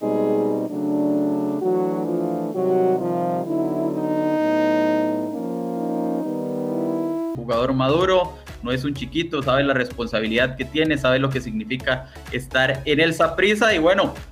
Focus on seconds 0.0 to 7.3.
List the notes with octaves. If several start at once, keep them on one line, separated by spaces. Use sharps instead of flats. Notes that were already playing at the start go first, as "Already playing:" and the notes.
Already playing: B2 G3 G#3 C4 D#4 G#4
C#3 F#3 A3 D4
E3 F#3 A3 D4 F#4
F3 F4
C3 D#3 F#3 G3 F#4
F3 F4
D3 F#3 B3 D#4 E4
D#4
A2 F#3 B3
F3 A#3 C#4
D#4
D#3 G3 B3
E4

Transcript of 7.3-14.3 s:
jugador maduro, no es un chiquito, sabe la responsabilidad que tiene, sabe lo que significa estar en el Saprisa y bueno,